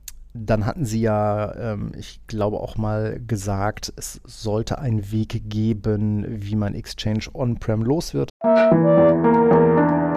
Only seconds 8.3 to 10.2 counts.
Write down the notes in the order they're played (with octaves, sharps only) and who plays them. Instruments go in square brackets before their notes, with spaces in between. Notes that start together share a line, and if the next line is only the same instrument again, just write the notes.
[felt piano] A#3 [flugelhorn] E5
[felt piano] E3
[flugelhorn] D5
[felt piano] E2
[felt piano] A#3 [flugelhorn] A#4
[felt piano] E2
D4